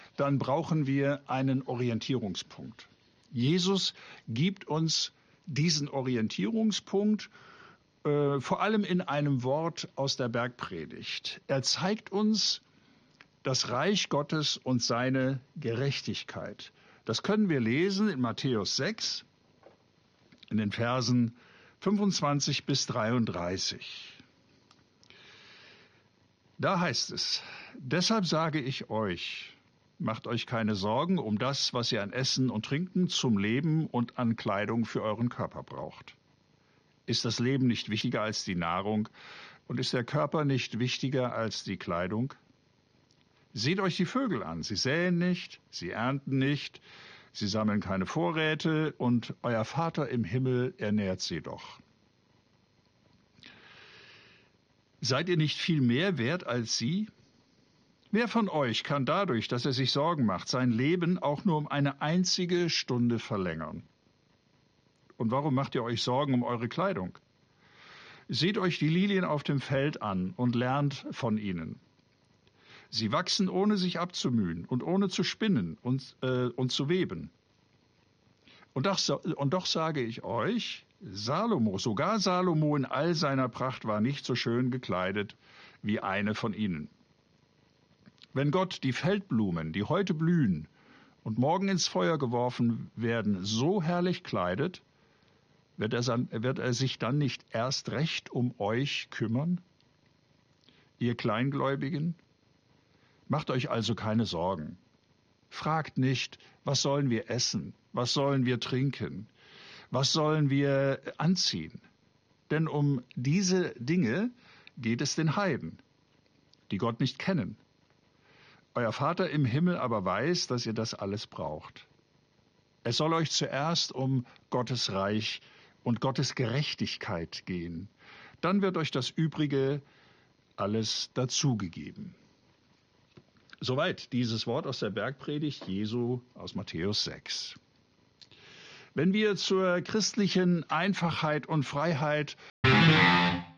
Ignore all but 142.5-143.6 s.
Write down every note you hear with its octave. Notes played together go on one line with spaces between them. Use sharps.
C3
G#2
E3
D#3
F2